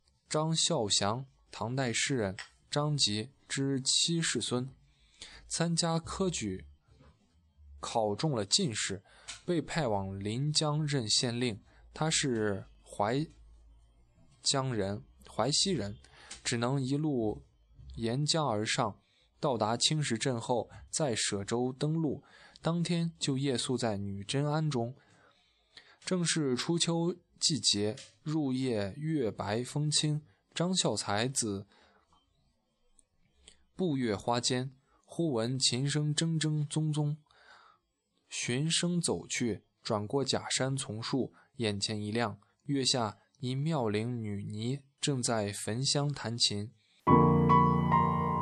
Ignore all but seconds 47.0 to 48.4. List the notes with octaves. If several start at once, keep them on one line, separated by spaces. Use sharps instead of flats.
F2 D3 F3 A#3 B5 C#6
B5 C#6
A#5 C6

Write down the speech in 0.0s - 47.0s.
张孝祥。唐代诗人张籍之七世孙，参加科举，考中了进士，被派往临江任县令。他是淮江人，淮西人，只能一路沿江而上，到达青石镇后，在舍州登陆。当天就夜宿在女真庵中。正是初秋季节，入夜月白风清。张孝才子步月花间，忽闻琴声铮铮宗宗，循声走去，转过假山丛树，眼前一亮，月下一妙龄女尼正在焚香弹琴，